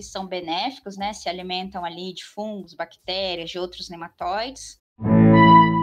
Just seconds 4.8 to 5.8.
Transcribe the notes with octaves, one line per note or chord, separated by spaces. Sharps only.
A1 A2 E3
B5